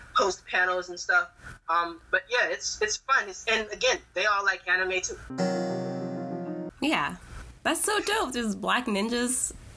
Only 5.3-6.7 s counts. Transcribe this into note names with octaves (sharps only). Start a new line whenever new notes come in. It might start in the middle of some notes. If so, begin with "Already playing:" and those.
Already playing: C3 C4
D#3 F3 F#3
F4
C3
C4
F3
F4
F3
D#4